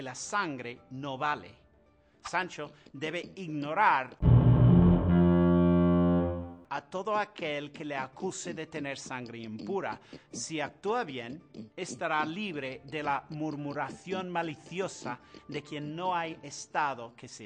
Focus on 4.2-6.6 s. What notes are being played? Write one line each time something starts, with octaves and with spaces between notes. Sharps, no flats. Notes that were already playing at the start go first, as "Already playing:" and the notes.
A#1 D#2 B2
F#1 F2 F3
F2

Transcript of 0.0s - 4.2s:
la sangre no vale. Sancho debe ignorar